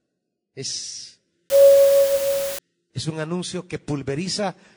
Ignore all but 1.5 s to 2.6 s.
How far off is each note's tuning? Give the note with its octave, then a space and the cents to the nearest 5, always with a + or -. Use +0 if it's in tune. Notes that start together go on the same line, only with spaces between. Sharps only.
C#5 +5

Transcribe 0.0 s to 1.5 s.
Es